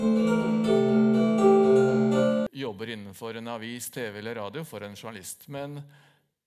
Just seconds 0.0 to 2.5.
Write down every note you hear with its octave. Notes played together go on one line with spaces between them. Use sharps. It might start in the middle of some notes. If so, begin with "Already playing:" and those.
Already playing: D2 C5
E3
A#4
D2
C3 A4
D2
E3
D2 G4
C3
F4
D2
F3 D4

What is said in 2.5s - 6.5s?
jobber innenfor en avis, TV eller radio, for en journalist. Men